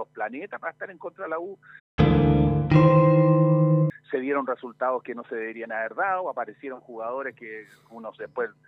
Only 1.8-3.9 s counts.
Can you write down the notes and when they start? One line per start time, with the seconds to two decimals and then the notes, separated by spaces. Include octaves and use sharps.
1.99 D2 G#2 D3 E3 A#3
2.72 D#3 E3 C5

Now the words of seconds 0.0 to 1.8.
los planetas para estar en contra de la U,